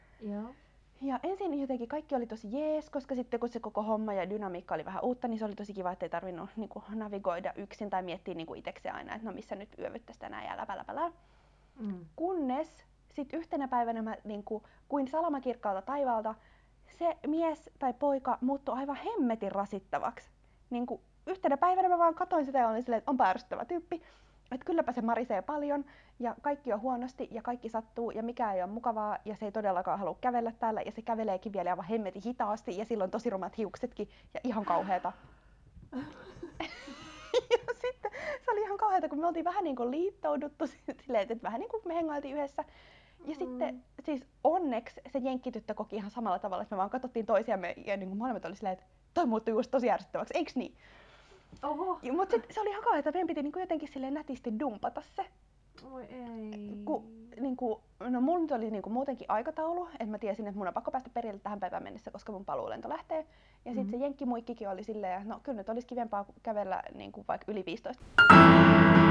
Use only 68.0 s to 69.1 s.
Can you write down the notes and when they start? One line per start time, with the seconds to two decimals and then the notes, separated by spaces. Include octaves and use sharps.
68.18 F6
68.30 G1 F2 E3 E6
68.95 E3